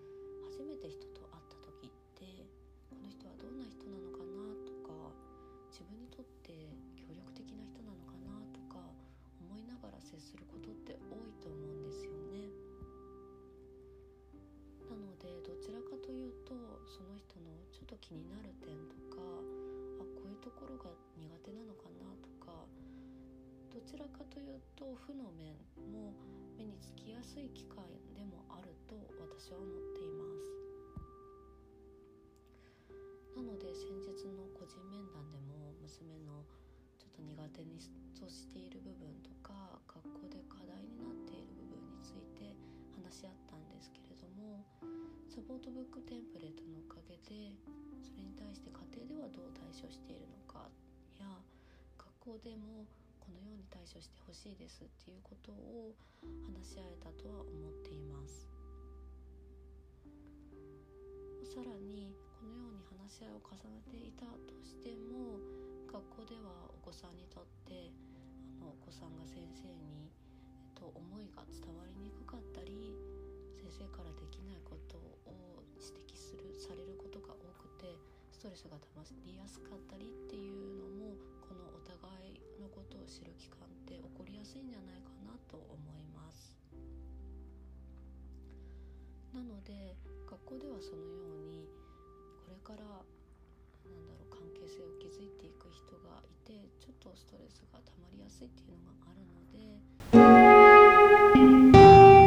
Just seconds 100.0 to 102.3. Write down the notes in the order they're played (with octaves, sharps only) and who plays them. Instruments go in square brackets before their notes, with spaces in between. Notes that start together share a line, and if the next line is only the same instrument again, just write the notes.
[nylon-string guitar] A#3 C#4 F#4 [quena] G#4
[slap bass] C4
[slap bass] E2 A#2 E3 [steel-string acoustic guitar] G4